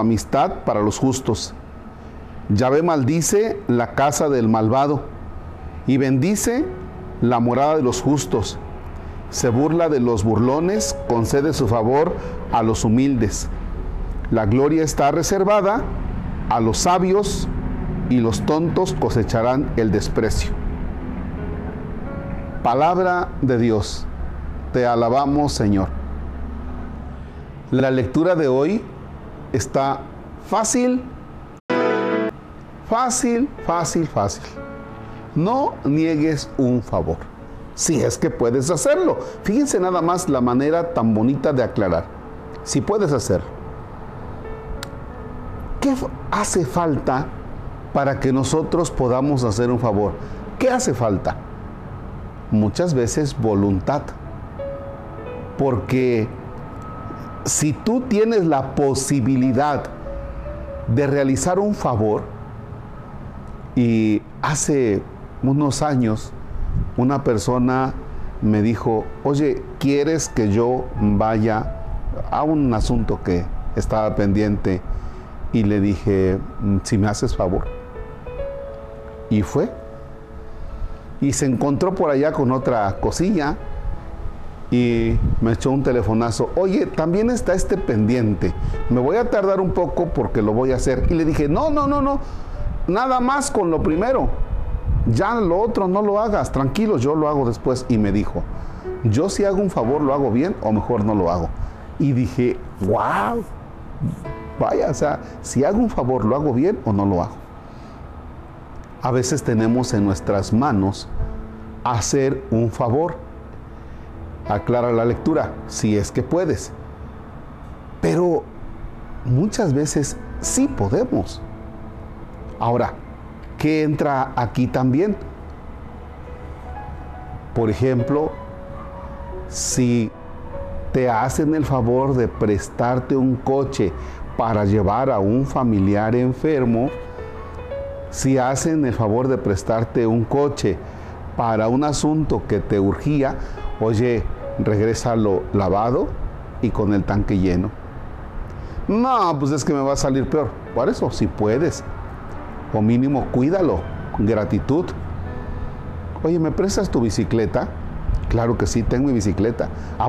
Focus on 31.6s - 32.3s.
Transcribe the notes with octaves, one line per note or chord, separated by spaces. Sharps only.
B2 G3 B3 E4 B4
A4
B4
A3 E4